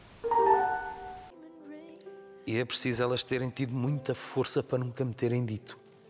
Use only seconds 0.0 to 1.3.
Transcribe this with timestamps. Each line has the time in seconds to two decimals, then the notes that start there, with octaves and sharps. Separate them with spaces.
0.24 A#4
0.31 A#5
0.39 G4
0.46 A5
0.54 F#5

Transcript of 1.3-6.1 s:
E é preciso elas terem tido muita força para nunca me terem dito.